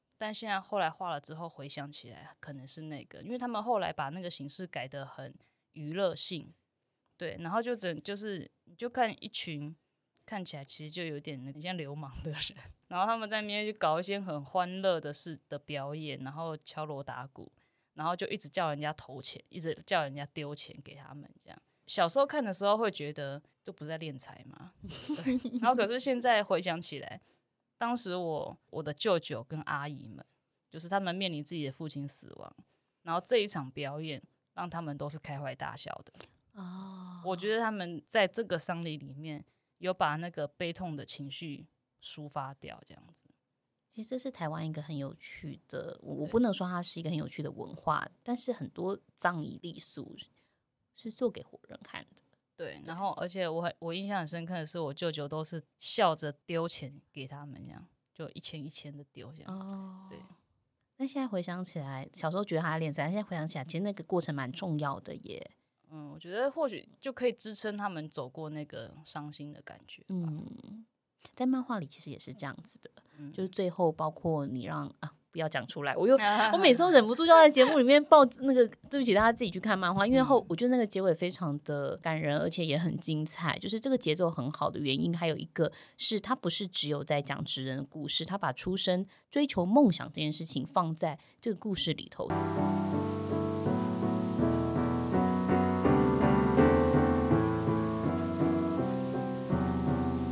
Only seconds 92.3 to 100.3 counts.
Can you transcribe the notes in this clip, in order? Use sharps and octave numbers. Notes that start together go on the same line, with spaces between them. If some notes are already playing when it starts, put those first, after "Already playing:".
Already playing: G2 E3 G3 D4 F#4
G2 E3 G3 D4 F#4
G2 D3 A3 E4
G2 D3 A3 E4
A2 F#3 B3 F#4
A2 F#3 B3 F#4
E2 B2 A3 E4
E2 B2 A3 E4
F#2 F#3 B3 F#4
F#2 F#3 B3 F#4
D2 C3 G3 B3 D4
D2 C3 G3 B3 D4
E2 D3 A3 C4
E2 D3 A3 C4
A2 E3 A3
A2 E3 A3
F#2 E3 B3 E4
F#2 E3 B3 E4
C3 G3 C4 F#4
C3 G3 C4 F#4
E2 C3 F#3
E2 C3 F#3